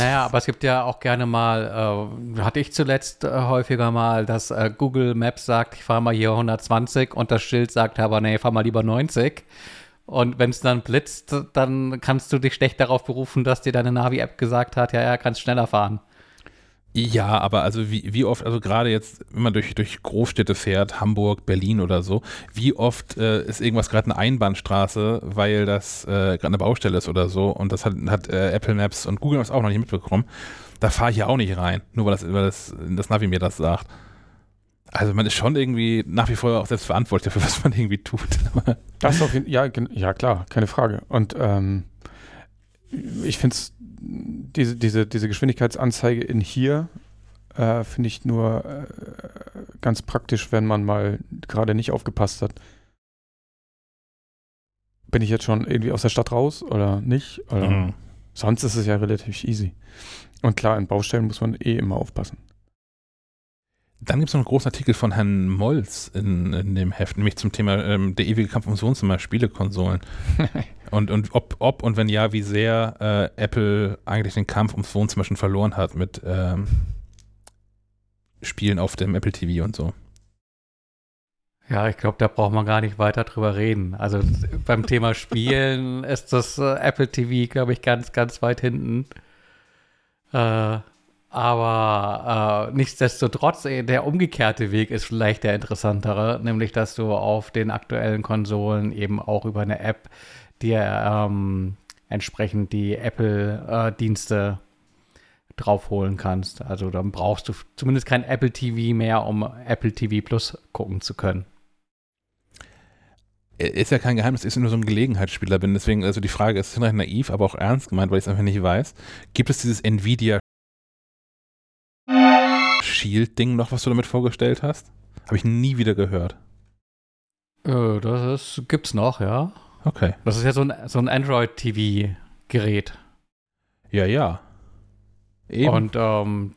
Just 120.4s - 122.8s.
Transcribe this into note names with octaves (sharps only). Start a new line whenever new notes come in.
C4 D#5 F#5 A5
C#6 E6 C7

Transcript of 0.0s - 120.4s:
naja, aber es gibt ja auch gerne mal, äh, hatte ich zuletzt äh, häufiger mal, dass äh, Google Maps sagt, ich fahre mal hier 120 und das Schild sagt aber, nee, fahr mal lieber 90. Und wenn es dann blitzt, dann kannst du dich schlecht darauf berufen, dass dir deine Navi-App gesagt hat, ja, ja, kannst schneller fahren. Ja, aber also wie, wie oft, also gerade jetzt, wenn man durch, durch Großstädte fährt, Hamburg, Berlin oder so, wie oft äh, ist irgendwas gerade eine Einbahnstraße, weil das äh, gerade eine Baustelle ist oder so und das hat, hat äh, Apple Maps und Google Maps auch noch nicht mitbekommen. Da fahre ich ja auch nicht rein, nur weil das, weil das, das Navi mir das sagt. Also man ist schon irgendwie nach wie vor auch selbst verantwortlich dafür, was man irgendwie tut. Das auf jeden ja, ja, klar, keine Frage. Und ähm, ich finde es, diese, diese, diese Geschwindigkeitsanzeige in hier äh, finde ich nur äh, ganz praktisch, wenn man mal gerade nicht aufgepasst hat. Bin ich jetzt schon irgendwie aus der Stadt raus oder nicht? Oder Mhm. Sonst ist es ja relativ easy. Und klar, in Baustellen muss man eh immer aufpassen. Dann gibt es noch einen großen Artikel von Herrn Molz in, in dem Heft, nämlich zum Thema ähm, der ewige Kampf ums Wohnzimmer, Spielekonsolen. und und ob, ob und wenn ja, wie sehr äh, Apple eigentlich den Kampf ums Wohnzimmer schon verloren hat mit ähm, Spielen auf dem Apple TV und so. Ja, ich glaube, da braucht man gar nicht weiter drüber reden. Also beim Thema Spielen ist das äh, Apple TV, glaube ich, ganz, ganz weit hinten. Äh, aber äh, nichtsdestotrotz, eh, der umgekehrte Weg ist vielleicht der interessantere, nämlich dass du auf den aktuellen Konsolen eben auch über eine App dir ähm, entsprechend die Apple-Dienste draufholen kannst. Also dann brauchst du zumindest kein Apple TV mehr, um Apple TV Plus gucken zu können. ist ja kein Geheimnis, dass ich nur so ein Gelegenheitsspieler bin. Deswegen, also die Frage ist hinreichend naiv, aber auch ernst gemeint, weil ich es einfach nicht weiß. Gibt es dieses Nvidia